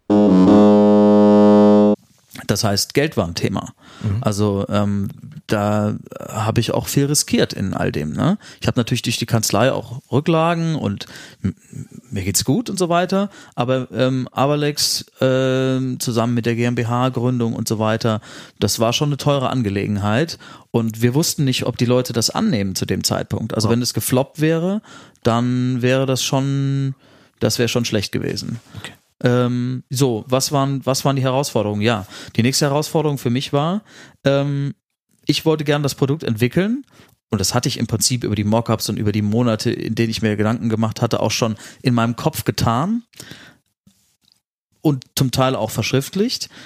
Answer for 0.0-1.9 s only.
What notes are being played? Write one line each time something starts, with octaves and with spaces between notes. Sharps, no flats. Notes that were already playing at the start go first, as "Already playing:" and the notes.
G#2
F#2
G#2